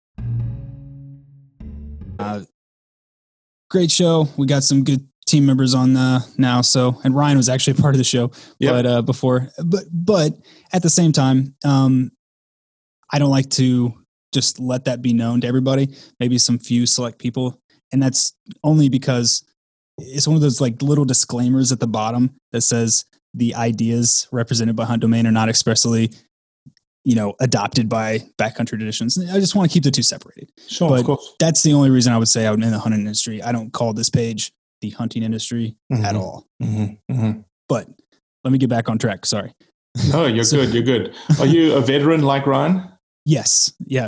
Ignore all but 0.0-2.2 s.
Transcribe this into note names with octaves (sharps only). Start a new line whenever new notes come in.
A#1
C#3
D2
F#2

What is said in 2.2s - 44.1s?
Uh, great show. We got some good team members on uh, now. So, and Ryan was actually a part of the show, yep. but uh, before, but but at the same time, um, I don't like to just let that be known to everybody. Maybe some few select people, and that's only because it's one of those like little disclaimers at the bottom that says the ideas represented by Hunt Domain are not expressly you know, adopted by backcountry traditions. I just want to keep the two separated. Sure, but of course. That's the only reason I would say I'm in the hunting industry. I don't call this page the hunting industry mm-hmm. at all. Mm-hmm. Mm-hmm. But let me get back on track. Sorry. No, you're so, good. You're good. Are you a veteran like Ryan? Yes. Yeah.